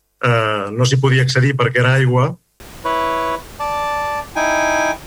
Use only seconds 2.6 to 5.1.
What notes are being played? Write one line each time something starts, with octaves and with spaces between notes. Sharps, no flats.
E4 B4 C#5
D5 A5
D#4 E4 G5 G#5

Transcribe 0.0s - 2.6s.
eh, no s'hi podia accedir perquè era aigua,